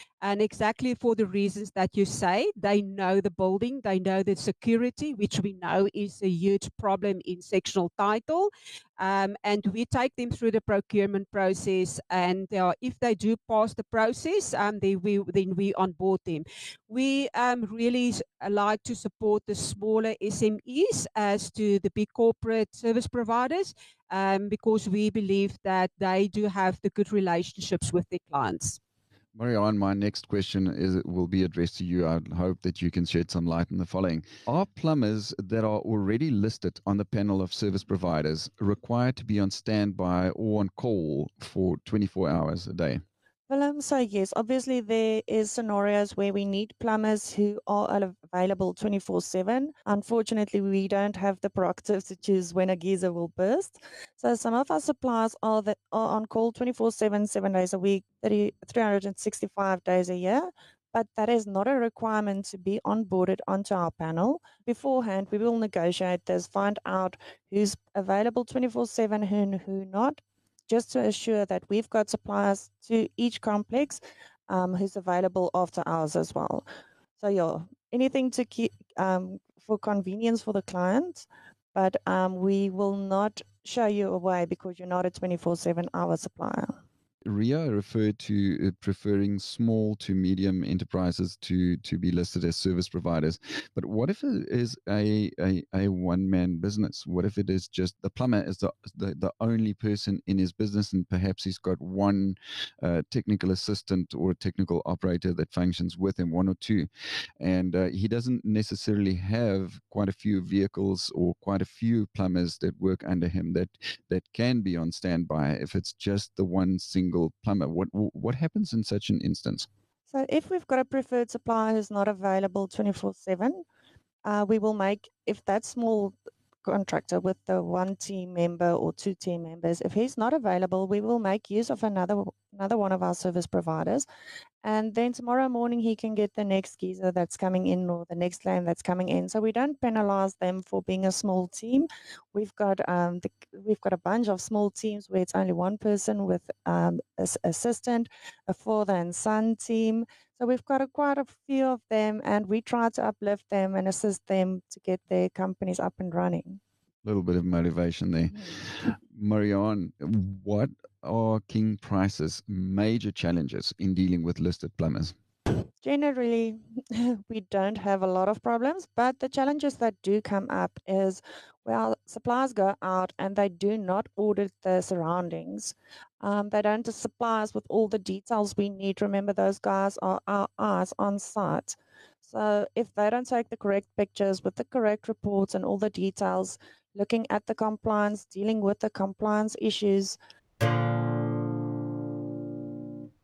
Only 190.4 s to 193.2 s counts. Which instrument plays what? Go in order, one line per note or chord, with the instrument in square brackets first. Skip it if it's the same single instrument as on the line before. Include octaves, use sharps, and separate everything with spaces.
[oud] A#2 D3 F3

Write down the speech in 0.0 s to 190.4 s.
And exactly for the reasons that you say, they know the building, they know the security, which we know is a huge problem in sectional title. Um, and we take them through the procurement process. And uh, if they do pass the process, um, they, we, then we onboard them. We um, really like to support the smaller SMEs as to the big corporate service providers um, because we believe that they do have the good relationships with their clients. Marianne, my next question is will be addressed to you. I hope that you can shed some light on the following. Are plumbers that are already listed on the panel of service providers required to be on standby or on call for 24 hours a day? Well, um, so yes, obviously there is scenarios where we need plumbers who are available 24/7. Unfortunately, we don't have the prerogative to choose when a geyser will burst. So some of our suppliers are that are on call 24/7, seven days a week, 30, 365 days a year. But that is not a requirement to be onboarded onto our panel. Beforehand, we will negotiate this, find out who's available 24 7 and who not, just to assure that we've got suppliers to each complex um, who's available after hours as well. So yeah, anything to keep um, for convenience for the client, but um, we will not show you away because you're not a 24/7 hour supplier. Ria referred to uh, preferring small to medium enterprises to to be listed as service providers. But what if it is a a, a one man business? What if it is just the plumber is the, the, the only person in his business, and perhaps he's got one uh, technical assistant or a technical operator that functions with him, one or two, and uh, he doesn't necessarily have quite a few vehicles or quite a few plumbers that work under him that that can be on standby. If it's just the one single single plumber. What what happens in such an instance? So if we've got a preferred supplier who's not available 24/7, uh, we will make if that small contractor with the one team member or two team members, if he's not available, we will make use of another another one of our service providers, and then tomorrow morning he can get the next geyser that's coming in or the next line that's coming in. So we don't penalize them for being a small team. We've got um, the, we've got a bunch of small teams where it's only one person with um, an assistant, a father and son team. So we've got a, quite a few of them, and we try to uplift them and assist them to get their companies up and running. Little bit of motivation there. Marianne, what are King Price's major challenges in dealing with listed plumbers? Generally, we don't have a lot of problems, but the challenges that do come up is well, suppliers go out and they do not audit the surroundings. Um, they don't supply us with all the details we need. Remember, those guys are our eyes on site. So if they don't take the correct pictures with the correct reports and all the details, looking at the compliance, dealing with the compliance issues,